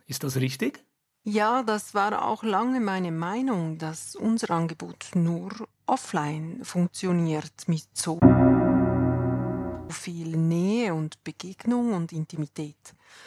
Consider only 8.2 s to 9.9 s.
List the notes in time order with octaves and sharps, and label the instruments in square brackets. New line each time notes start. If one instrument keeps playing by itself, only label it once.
[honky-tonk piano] B1 F2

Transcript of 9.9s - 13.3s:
viel Nähe und Begegnung und Intimität.